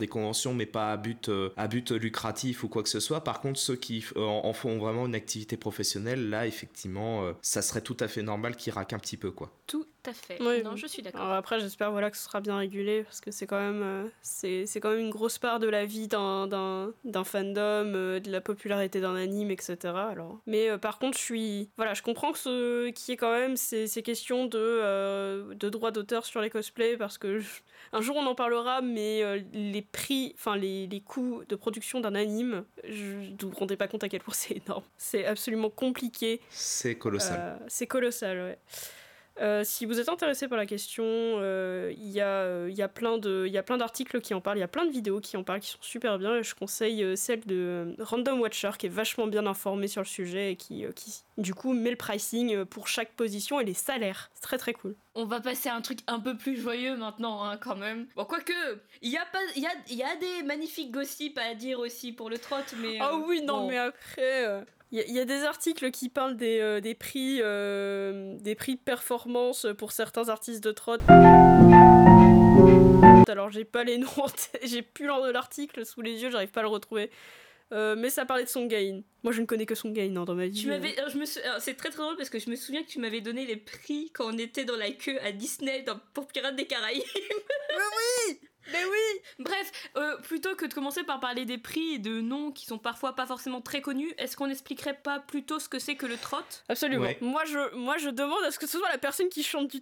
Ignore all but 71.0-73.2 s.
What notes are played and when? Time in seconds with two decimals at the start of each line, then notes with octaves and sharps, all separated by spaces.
71.08 C3 F3 F5
71.24 A5
71.33 F#5
71.57 A#2 F3
71.72 A5
71.81 F#5
72.06 A2 F3 A#5
72.54 C3 F#3
73.02 A#2 F#3 A5